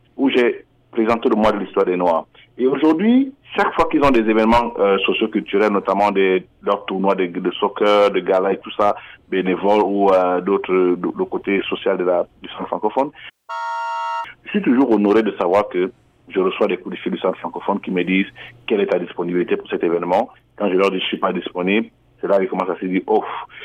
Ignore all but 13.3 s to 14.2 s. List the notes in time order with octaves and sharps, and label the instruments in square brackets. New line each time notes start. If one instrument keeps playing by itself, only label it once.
[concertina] E5 A#5 C#6 F6